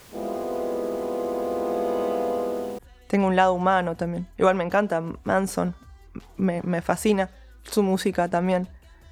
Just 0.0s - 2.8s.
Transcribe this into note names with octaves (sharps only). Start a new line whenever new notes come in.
F2 G3 G#3 B3 E4 F4